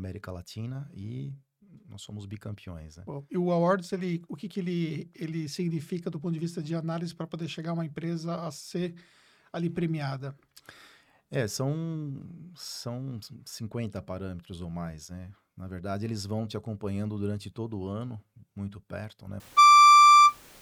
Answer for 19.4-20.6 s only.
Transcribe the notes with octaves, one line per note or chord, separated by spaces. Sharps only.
D6